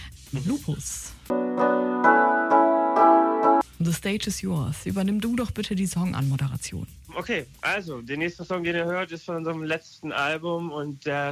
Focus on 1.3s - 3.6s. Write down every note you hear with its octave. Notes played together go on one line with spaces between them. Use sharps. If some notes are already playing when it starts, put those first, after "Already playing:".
Already playing: F#3 B3 D4
F#3 B3 D4
A3 C#4 E4 B4
A3 C#4 E4
A3 C#4 E4 G4
A3 C#4 E4